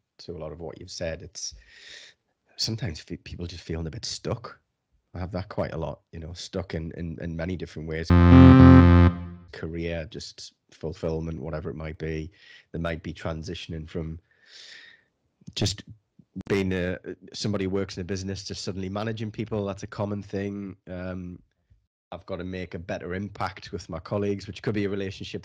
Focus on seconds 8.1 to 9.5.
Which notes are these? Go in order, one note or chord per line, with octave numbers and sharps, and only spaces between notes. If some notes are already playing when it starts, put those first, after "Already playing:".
Already playing: F2
C3
F2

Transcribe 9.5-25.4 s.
career, just fulfillment, whatever it might be. There might be transitioning from just being a, somebody who works in a business to suddenly managing people. That's a common thing. Um, I've got to make a better impact with my colleagues, which could be a relationship